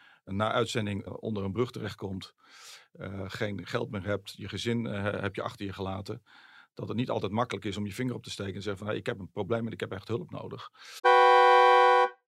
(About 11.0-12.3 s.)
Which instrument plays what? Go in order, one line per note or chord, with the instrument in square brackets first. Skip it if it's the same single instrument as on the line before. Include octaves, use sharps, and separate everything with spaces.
[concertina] F#4 B4 G5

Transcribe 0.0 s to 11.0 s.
na uitzending onder een brug terechtkomt, geen geld meer hebt, je gezin heb je achter je gelaten. Dat het niet altijd makkelijk is om je vinger op te steken en zeggen van ik heb een probleem en ik heb echt hulp nodig.